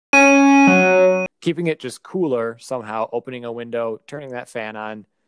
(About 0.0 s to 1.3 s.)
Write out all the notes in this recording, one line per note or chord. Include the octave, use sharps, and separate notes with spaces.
C#4 D#7
F#3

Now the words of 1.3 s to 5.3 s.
keeping it just cooler somehow, opening a window, turning that fan on,